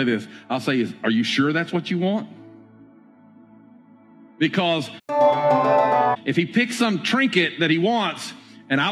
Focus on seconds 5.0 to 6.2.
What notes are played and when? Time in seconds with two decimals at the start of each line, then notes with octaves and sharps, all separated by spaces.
5.09 D4
5.21 C4
5.33 D3 D4
5.50 C3 C4
5.64 A3
5.78 A3
5.92 B2 B3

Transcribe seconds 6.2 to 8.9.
if he picks some trinket that he wants, and I